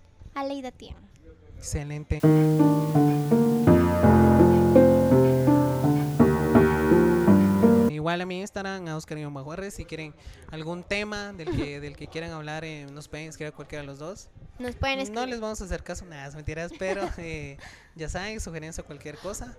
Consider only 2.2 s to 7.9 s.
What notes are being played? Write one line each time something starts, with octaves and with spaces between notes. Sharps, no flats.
D#3
D4
D3
A#3
F2
F1
F3
C4
C3
D4
D3
D#2
D#2
F3
G2
A#3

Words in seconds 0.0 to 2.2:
Aleida Tian. Excelente.